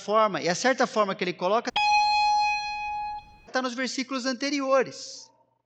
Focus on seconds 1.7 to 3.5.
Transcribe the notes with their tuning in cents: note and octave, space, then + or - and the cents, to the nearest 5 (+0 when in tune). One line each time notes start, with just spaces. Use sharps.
G#5 +15